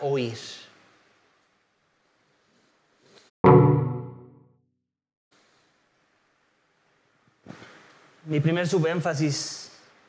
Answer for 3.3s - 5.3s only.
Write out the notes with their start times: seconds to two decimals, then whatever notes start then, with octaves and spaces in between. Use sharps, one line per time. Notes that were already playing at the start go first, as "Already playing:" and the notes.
3.44 F#2 B2 D3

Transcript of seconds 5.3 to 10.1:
Mi primer subénfasis,